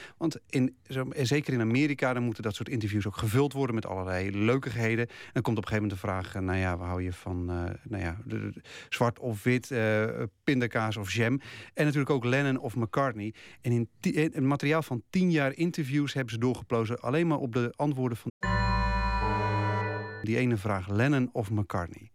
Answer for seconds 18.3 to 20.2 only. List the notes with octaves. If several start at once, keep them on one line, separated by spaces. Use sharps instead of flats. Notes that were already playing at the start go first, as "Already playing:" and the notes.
A1 F#3 G3 B4 C6 A6
G#2 A4 F#6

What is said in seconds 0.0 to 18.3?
Want in, zeker in Amerika dan moeten dat soort interviews ook gevuld worden met allerlei leukigheden. En dan komt op een gegeven moment de vraag, eh, nou ja, waar hou je van eh, nou ja, zwart of wit, pindakaas of jam. En natuurlijk ook Lennon of McCartney. En in in materiaal van tien jaar interviews hebben ze doorgeplozen alleen maar op de antwoorden van